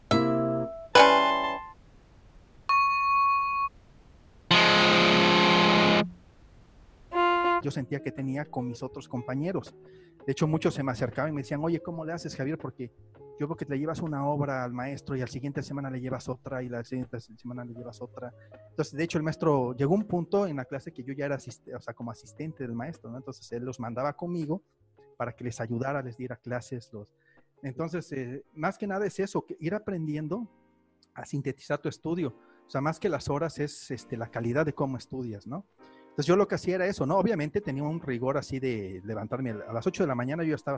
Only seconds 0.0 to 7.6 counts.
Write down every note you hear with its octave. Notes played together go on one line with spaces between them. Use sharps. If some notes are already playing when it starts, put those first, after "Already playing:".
C3 A#3 E4 E5
E3 G3 C#4 B4 G5 A5 C6
C#6
F3 G#3
F4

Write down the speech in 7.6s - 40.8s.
yo sentía que tenía con mis otros compañeros. De hecho, muchos se me acercaban y me decían, oye, ¿cómo le haces, Javier? Porque yo veo que te llevas una obra al maestro y al siguiente semana le llevas otra y la siguiente semana le llevas otra. Entonces, de hecho, el maestro llegó un punto en la clase que yo ya era o sea, como asistente del maestro, ¿no? Entonces, él los mandaba conmigo para que les ayudara, les diera clases. Los... Entonces, eh, más que nada es eso, que ir aprendiendo a sintetizar tu estudio. O sea, más que las horas es este, la calidad de cómo estudias, ¿no? Entonces yo lo que hacía era eso, ¿no? Obviamente tenía un rigor así de levantarme a las 8 de la mañana, yo estaba